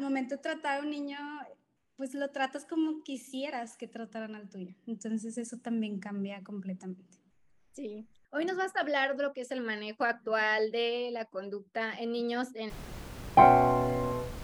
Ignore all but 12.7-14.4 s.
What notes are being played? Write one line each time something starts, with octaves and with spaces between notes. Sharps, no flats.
B2 C#4 E5 F#5 G5 C6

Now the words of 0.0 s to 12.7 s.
momento de tratar a un niño, pues lo tratas como quisieras que trataran al tuyo. Entonces eso también cambia completamente. Sí. Hoy nos vas a hablar de lo que es el manejo actual de la conducta en niños en